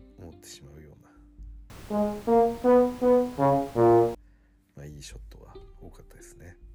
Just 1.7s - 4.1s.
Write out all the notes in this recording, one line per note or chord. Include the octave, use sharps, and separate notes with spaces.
G#3
A#3
B3
B3
C#3
A#2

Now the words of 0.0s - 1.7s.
思ってしまうような